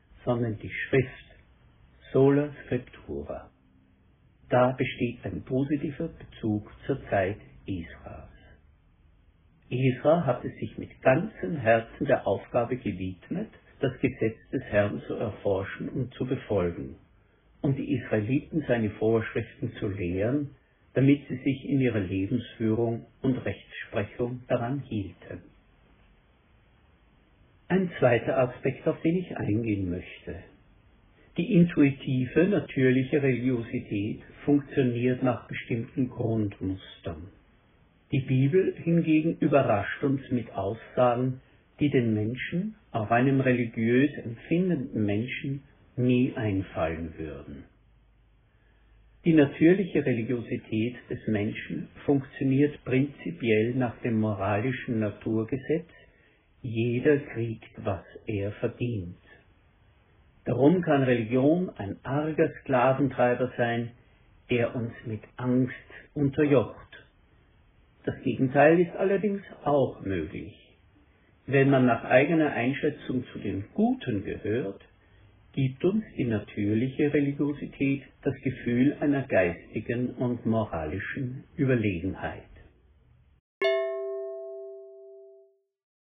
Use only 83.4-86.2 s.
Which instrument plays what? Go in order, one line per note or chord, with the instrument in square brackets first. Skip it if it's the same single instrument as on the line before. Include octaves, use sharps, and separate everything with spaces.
[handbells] G4 E5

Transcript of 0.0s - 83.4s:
sondern die Schrift, sola scriptura. Da besteht ein positiver Bezug zur Zeit Israels. Esra hatte sich mit ganzem Herzen der Aufgabe gewidmet, das Gesetz des Herrn zu erforschen und zu befolgen, und die Israeliten seine Vorschriften zu lehren, damit sie sich in ihrer Lebensführung und Rechtsprechung daran hielten. Ein zweiter Aspekt, auf den ich eingehen möchte. Die intuitive, natürliche Religiosität funktioniert nach bestimmten Grundmustern. Die Bibel hingegen überrascht uns mit Aussagen, die den Menschen, auch einem religiös empfindenden Menschen, nie einfallen würden. Die natürliche Religiosität des Menschen funktioniert prinzipiell nach dem moralischen Naturgesetz, jeder kriegt, was er verdient. Darum kann Religion ein arger Sklaventreiber sein, der uns mit Angst unterjocht. Das Gegenteil ist allerdings auch möglich. Wenn man nach eigener Einschätzung zu den Guten gehört, gibt uns die natürliche Religiosität das Gefühl einer geistigen und moralischen Überlegenheit.